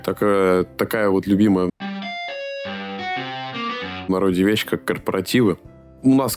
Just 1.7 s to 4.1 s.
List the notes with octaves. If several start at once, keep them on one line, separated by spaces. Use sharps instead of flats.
G3
F5
C#5
G2
F#4
C3
A#3
B3
F#2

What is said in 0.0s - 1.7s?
и такая, такая вот любимая в